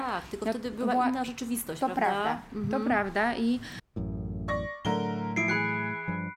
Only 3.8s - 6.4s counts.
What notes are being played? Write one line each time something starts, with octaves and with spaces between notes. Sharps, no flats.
A1 F#2 A2
D5 C#6 A#6
A2 D3 F#3 A3 A#4 G7
F3 E4 C7 D7
E3 G#4 B5 F#6 C#7
G2 F3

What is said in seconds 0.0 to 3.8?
Tak, tylko no, wtedy była, była inna rzeczywistość, to prawda? prawda mhm. To prawda i,